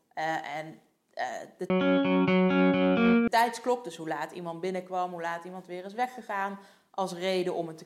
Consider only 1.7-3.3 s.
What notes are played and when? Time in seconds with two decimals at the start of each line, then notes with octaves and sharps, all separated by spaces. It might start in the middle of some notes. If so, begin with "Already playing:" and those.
Already playing: F#3
1.81 C#4
2.05 F#3
2.28 F#3
2.50 C#4
2.74 F#3
2.97 A#3